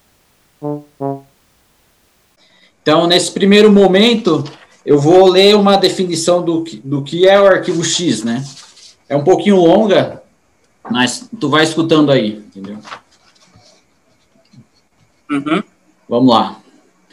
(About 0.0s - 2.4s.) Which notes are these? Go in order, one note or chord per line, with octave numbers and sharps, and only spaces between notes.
D3
C#3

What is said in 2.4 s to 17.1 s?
Então, nesse primeiro momento, eu vou ler uma definição do, do que é o arquivo X, né? É um pouquinho longa, mas tu vai escutando aí, entendeu? Uhum. Vamos lá.